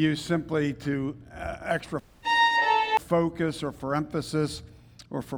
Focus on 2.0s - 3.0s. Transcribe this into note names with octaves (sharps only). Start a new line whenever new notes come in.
A#5
A4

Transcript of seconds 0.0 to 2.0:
used simply to uh, extra